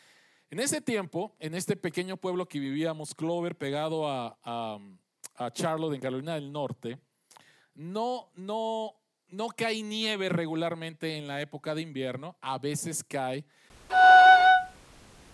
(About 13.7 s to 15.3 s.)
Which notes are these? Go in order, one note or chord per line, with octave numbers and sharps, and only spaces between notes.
F#5